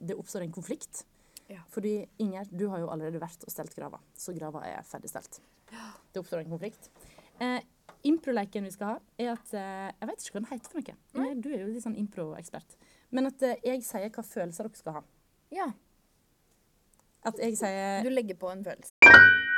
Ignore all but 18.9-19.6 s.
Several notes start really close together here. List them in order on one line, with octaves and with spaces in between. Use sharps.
D7 G6 A#6 F#6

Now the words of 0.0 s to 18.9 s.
det oppstår en konflikt. Ja. Fordi Inger, du har jo allerede vært og stelt grava, så grava er ferdigstelt. Det oppstår en konflikt. Eh, Impro-leken vi skal ha, er at eh, Jeg vet ikke hva den heter for noe. Inger, du er jo litt sånn impro-ekspert. Men at eh, jeg sier hva følelser dere skal ha. Ja. at jeg sier Du legger på en følelse.